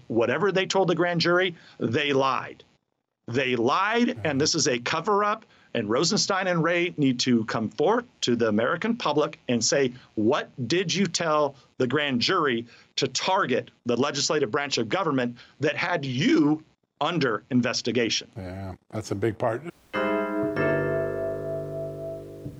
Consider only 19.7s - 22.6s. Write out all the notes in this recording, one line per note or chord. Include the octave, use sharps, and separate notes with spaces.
G3 G#3 D#4 G#4 C5 E5
G1 A#3 A4 E5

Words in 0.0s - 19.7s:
whatever they told the grand jury, they lied. They lied, and this is a cover up. And Rosenstein and Wray need to come forth to the American public and say, what did you tell the grand jury to target the legislative branch of government that had you under investigation? Yeah, that's a big part.